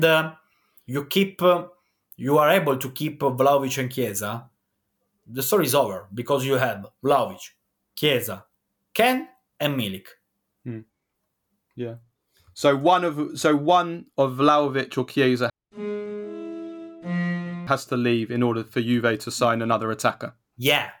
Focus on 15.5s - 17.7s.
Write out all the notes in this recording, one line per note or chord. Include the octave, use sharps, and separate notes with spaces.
G#3
E4
F3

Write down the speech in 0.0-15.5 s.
uh, you keep, uh, you are able to keep Vlahovic and Chiesa, the story is over because you have Vlahovic, Chiesa, Kean, and Milik. Yeah. So one of so one of Vlahovic or Chiesa